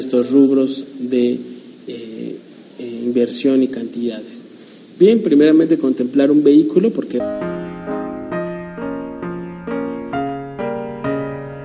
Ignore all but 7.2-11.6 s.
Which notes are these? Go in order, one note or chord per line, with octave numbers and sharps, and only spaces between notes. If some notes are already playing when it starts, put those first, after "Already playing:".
Already playing: G#3 C4 D#4
F3
G#3 C4 D#4
F3 D#5
A#3 C#4
F3
A#3 C#4
C#3 F5
G3 A#3
C#3 D#5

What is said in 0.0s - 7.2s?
estos rubros de inversión y cantidades. Bien, primeramente contemplar un vehículo porque